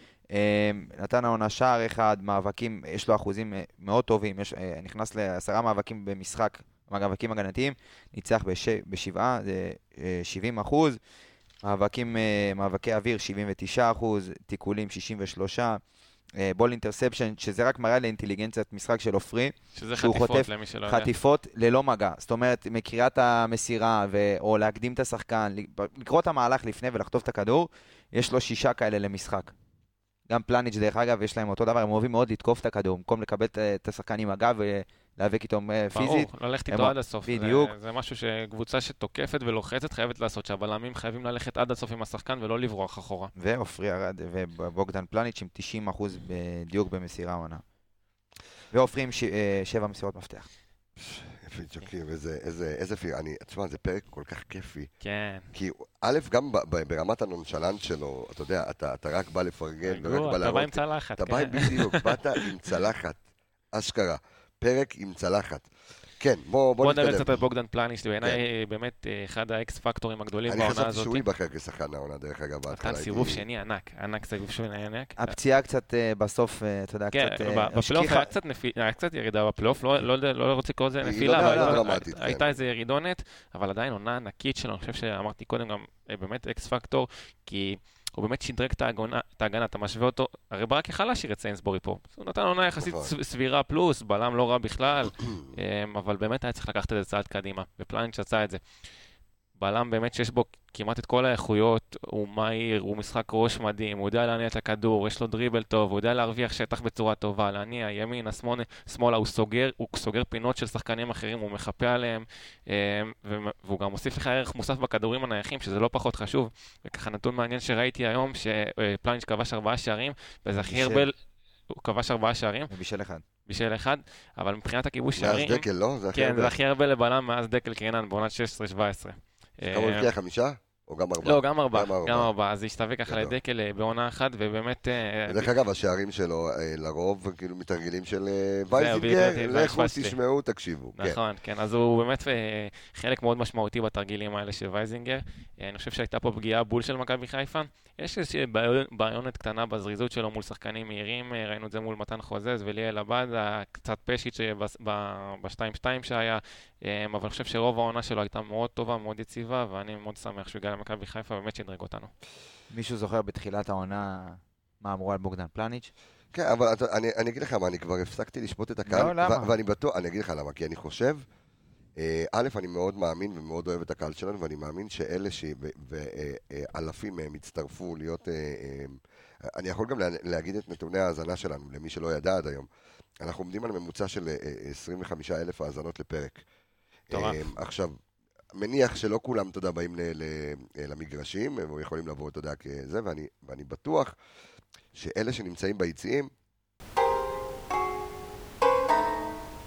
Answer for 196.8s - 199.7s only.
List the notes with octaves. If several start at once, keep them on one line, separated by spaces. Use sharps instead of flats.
G4 G#4 A#4 C5
F#4 G#4
C#4 B4 C5
A3 D#4 A#5 B5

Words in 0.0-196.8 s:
אה, נתן העונה שער אחד, מאבקים, יש לו אחוזים אה, מאוד טובים, יש, אה, נכנס לעשרה מאבקים במשחק, מאבקים הגנתיים, ניצח בש, בשבעה, זה אה, 70 אחוז. מאבקים, אה, מאבקי אוויר 79 אחוז, תיקולים 63, אה, בול אינטרספשן, שזה רק מראה לאינטליגנציית משחק של עופרי, שזה חטיפות חוטף למי שלא יודע. חטיפות ללא מגע. זאת אומרת, מקריאת המסירה, ו... או להקדים את השחקן, לקרוא את המהלך לפני ולחטוף את הכדור, יש לו שישה כאלה למשחק. גם פלניץ', דרך אגב, יש להם אותו דבר, הם אוהבים מאוד לתקוף את הכדור, במקום לקבל את- את השחקן עם הגב ולהיאבק איתו אה, פיזית. ברור, ללכת הם- איתו עד הסוף. בדיוק. זה משהו שקבוצה שתוקפת ולוחצת חייבת לעשות, שהבלמים חייבים ללכת עד הסוף עם השחקן ולא לברוח אחורה. ועופרי ארד ובוגדן פלניץ' עם 90% בדיוק במסירה העונה. ועופרי עם ש... אה, שבע מסירות מפתח. יפי צ'וקים, איזה, איזה, איזה פיר, אני, תשמע, זה פרק כל כך כיפי. כן. כי א', גם ב- ב- ברמת ה nonchalant שלו, אתה יודע, אתה, אתה רק בא לפרגן, ורק בא אתה בא להראות, עם צלחת, אתה בא כן. בדיוק, באת עם צלחת, אשכרה, פרק עם צלחת. כן, בוא, בוא בוא נדבר נתקדם. קצת על בוגדן פלאניץ', בעיניי באמת אה, אחד האקס פקטורים הגדולים אני בעונה חשבתי הזאת. שהוא ייבחר כשחקן העונה, דרך אגב, בהתחלה. נתן הייתי- סיבוב שני ענק, ענק סיבוב שני ענק. הפציעה קצת אה, בסוף, אה, אתה יודע, כן, קצת... ב- בפלייאוף היה קצת נפיל- היה קצת ירידה בפלייאוף, לא לא יודע- לא רוצה לקרוא לזה היא נפילה, לא אבל הייתה דרמטית, כן. הייתה איזה ירידונת, אבל עדיין עונה ענקית שלו, אני חושב שאמרתי קודם גם באמת אקס פקטור, כי הוא באמת שדרג את ההגנה, את ההגנה, אתה משווה אותו, הרי ברק יכל להשאיר את סיינסבורי פה, הוא נתן עונה יחסית נכון. סבירה פלוס, בלם לא רע בכלל, אמ, אבל באמת היה צריך לקחת את זה צעד קדימה, ופלניץ' עשה את זה. בלם באמת שיש בו כמעט את כל האיכויות, הוא מהיר, הוא משחק ראש מדהים, הוא יודע להניע את הכדור, יש לו דריבל טוב, הוא יודע להרוויח שטח בצורה טובה, להניע ימינה, שמאלה, שמאלה, הוא סוגר, הוא סוגר פינות של שחקנים אחרים, הוא מחפה עליהם, אמ, והוא גם מוסיף לך ערך מוסף בכדורים הנייחים, שזה לא פחות חשוב. וככה נתון מעניין שראיתי היום, שפלניץ' כבש ארבעה שערים, וזה הכי. הרבה, הוא כבש ארבעה שערים, ובישל אחד. בשל אחד, אבל מבחינת הכיבוש מאז שערים, דקל, לא? זה הכי כן, הרבה. זה הכי הרבה לבלם מאז דקל קרינן בעונת 16-17. כמה הוא הבקיע? חמישה? או גם ארבעה? לא, גם ארבעה, גם ארבעה. גם ארבעה, אז השתווה ככה. לדקל אה, בעונה אחת, ובאמת... אה, דרך אגב, השערים שלו אה, לרוב כאילו מתרגלים של וייזינגר, לכו. תשמעו, תקשיבו. כן. נכון, כן, אז הוא באמת חלק מאוד משמעותי בתרגילים האלה של וייזינגר. אני חושב שהייתה פה פגיעה בול של מכבי חיפה. יש איזושהי בעיונת קטנה בזריזות שלו מול שחקנים מהירים, ראינו את זה מול מתן חוזז וליאל עבד, קצת פשיץ' ב-2-2 שהיה, אבל אני חושב שרוב העונה שלו הייתה מאוד טובה, מאוד יציבה, ואני מאוד שמח שהוא הגיע למכבי חיפה, באמת שדרג אותנו. מישהו זוכר בתחילת העונה מה אמרו על בוגדן פלניץ'? כן, אבל אתה- אני אני אגיד לך מה, אני כבר הפסקתי לשפוט את הקהל. לא, למה? ואני בטוח, אני אגיד לך למה, כי אני חושב, אה, א', אני מאוד מאמין ומאוד אוהב את הקהל שלנו, ואני מאמין שאלה ואלפים מהם יצטרפו להיות... אה, אה, אני יכול גם לה- להגיד את נתוני ההאזנה שלנו, למי שלא ידע עד היום. אנחנו עומדים על ממוצע של אה, 25 אלף האזנות לפרק. מטורף. אה, עכשיו, מניח שלא כולם, אתה יודע, באים ל- ל- למגרשים, הם יכולים לבוא, אתה יודע, כזה, ואני, ואני בטוח שאלה שנמצאים ביציעים,